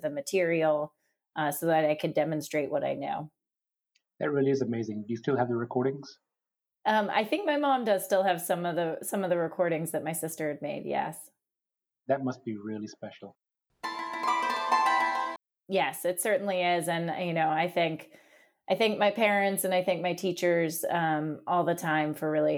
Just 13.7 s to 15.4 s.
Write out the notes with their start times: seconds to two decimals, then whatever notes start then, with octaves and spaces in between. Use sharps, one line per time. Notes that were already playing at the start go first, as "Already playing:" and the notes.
13.83 E4 A5 C6
13.99 E4
14.13 E4
14.23 C6
14.27 E4 B5 D6
14.42 C5
14.50 A5 C6
14.56 C5
14.72 E4 A5 C6
14.85 E4 G5 B5
15.00 E4
15.15 C5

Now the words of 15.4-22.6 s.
Yes, it certainly is, and you know, I think I thank my parents and I thank my teachers um, all the time for really